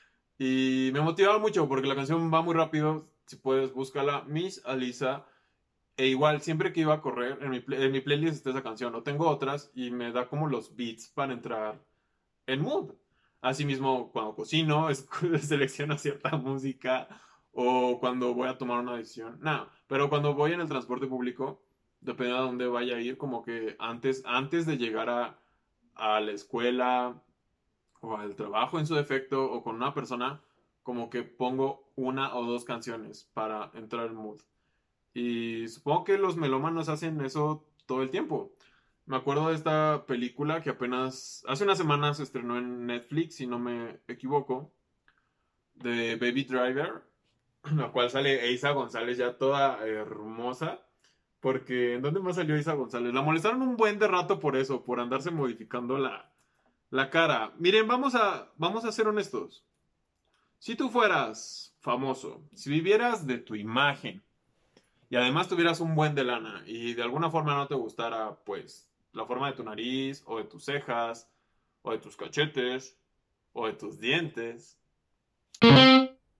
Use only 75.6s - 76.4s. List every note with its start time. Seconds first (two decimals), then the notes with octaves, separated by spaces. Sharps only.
75.63 A#3
75.70 C#3
75.76 C4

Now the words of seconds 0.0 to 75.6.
Y me motivaba mucho porque la canción va muy rápido, si puedes, búscala, Miss Alisa. E igual, siempre que iba a correr, en mi, en mi playlist está esa canción, o tengo otras y me da como los beats para entrar en mood. Asimismo, cuando cocino, selecciono cierta música o cuando voy a tomar una decisión. No, pero cuando voy en el transporte público, dependiendo de dónde vaya a ir, como que antes, antes de llegar a, a la escuela o al trabajo en su defecto o con una persona, como que pongo una o dos canciones para entrar en mood. Y supongo que los melómanos hacen eso todo el tiempo. Me acuerdo de esta película que apenas hace unas semanas se estrenó en Netflix, si no me equivoco, de Baby Driver la cual sale Eiza González ya toda hermosa. Porque, ¿en dónde más salió Isa González? La molestaron un buen de rato por eso, por andarse modificando la, la cara. Miren, vamos a, vamos a ser honestos. Si tú fueras famoso, si vivieras de tu imagen y además tuvieras un buen de lana y de alguna forma no te gustara, pues, la forma de tu nariz o de tus cejas o de tus cachetes o de tus dientes,